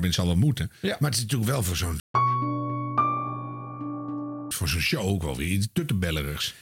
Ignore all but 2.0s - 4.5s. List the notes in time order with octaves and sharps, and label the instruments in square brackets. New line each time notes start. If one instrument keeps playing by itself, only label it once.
[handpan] B2 [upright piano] C#6
[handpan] D4
B2
[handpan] B2 [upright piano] D6
[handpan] B2
B2
D4
D4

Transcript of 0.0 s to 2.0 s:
bent, zal wel moeten. Ja. Maar het is natuurlijk wel voor zo'n